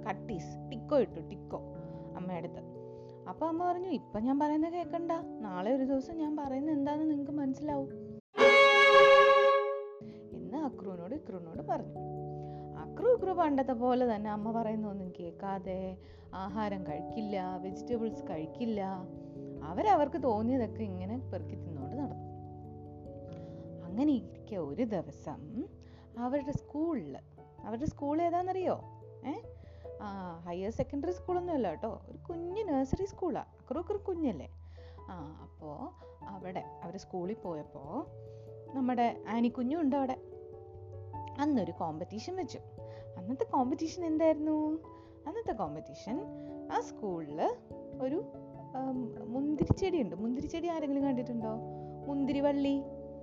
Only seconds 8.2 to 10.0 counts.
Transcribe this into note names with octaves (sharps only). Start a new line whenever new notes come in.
G#4 C#5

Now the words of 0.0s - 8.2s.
കട്ടീസ് ടിക്കോ ഇട്ടു ടിക്കോ അമ്മയടുത്ത് അപ്പൊ അമ്മ പറഞ്ഞു ഇപ്പൊ ഞാൻ പറയുന്നത് കേൾക്കണ്ട നാളെ ഒരു ദിവസം ഞാൻ പറയുന്നത് എന്താണെന്ന് നിങ്ങൾക്ക് മനസ്സിലാവും.